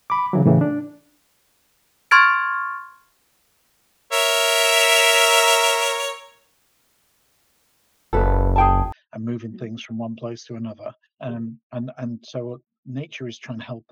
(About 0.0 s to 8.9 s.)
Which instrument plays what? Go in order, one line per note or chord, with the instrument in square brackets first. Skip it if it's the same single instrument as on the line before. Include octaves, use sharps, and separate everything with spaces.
[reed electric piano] B5 D6
C#3 E3 F#3
A2 C#3 E3
D4
[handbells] C6 C#6 F6 G#6 A6 D7
[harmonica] A#4 C#5 E5
[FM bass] F#1 [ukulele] A4 B4
[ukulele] G#4 G5 A5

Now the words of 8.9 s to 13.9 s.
and moving mm. things from one place to another um, and and so nature is trying to help